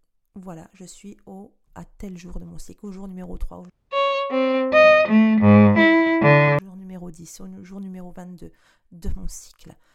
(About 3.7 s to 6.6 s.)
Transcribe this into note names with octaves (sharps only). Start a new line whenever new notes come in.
C#5
C4
D#5
A3
G#2
E4
D3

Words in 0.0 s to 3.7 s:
voilà, je suis au à tel jour de mon cycle, au jour numéro 3, au